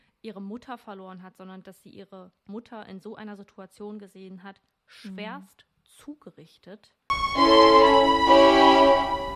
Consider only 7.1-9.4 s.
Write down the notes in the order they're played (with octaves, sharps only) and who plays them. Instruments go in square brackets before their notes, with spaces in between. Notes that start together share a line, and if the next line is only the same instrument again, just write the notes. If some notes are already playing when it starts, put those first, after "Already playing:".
Already playing: [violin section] C#6
C#4 E4 A4 C6
B5
C#4 E4 G4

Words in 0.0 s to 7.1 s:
ihre Mutter verloren hat, sondern dass sie ihre Mutter in so einer Situation gesehen hat, schwerst zugerichtet.